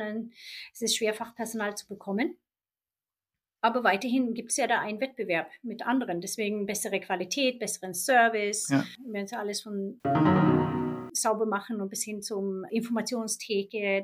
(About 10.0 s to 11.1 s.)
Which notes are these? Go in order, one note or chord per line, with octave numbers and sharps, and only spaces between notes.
C#3
D#3
F#2
D#3
B2